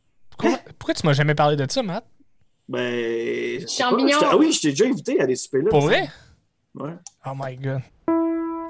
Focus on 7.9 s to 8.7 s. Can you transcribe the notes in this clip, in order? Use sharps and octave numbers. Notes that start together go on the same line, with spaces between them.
E4